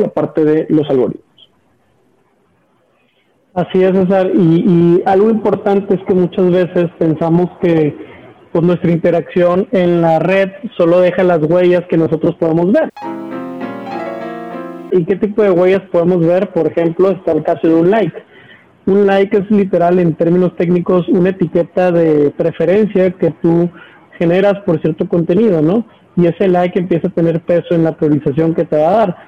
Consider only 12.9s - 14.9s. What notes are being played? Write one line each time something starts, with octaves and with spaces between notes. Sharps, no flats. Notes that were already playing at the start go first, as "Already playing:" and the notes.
G#5
C3 E3 G#3 E4 A#5
C3 F3 C4
A#2 G3 C#4
G5
F3 A#3 E4 G#5
E5
C#5
F3 A#3 E4
F3 C4 E4